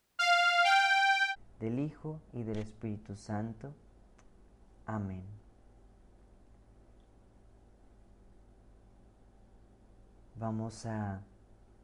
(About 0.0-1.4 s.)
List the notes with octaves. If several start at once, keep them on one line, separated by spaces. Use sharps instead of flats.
F5
G5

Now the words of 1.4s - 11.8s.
del Hijo y del Espíritu Santo. Amén. Vamos a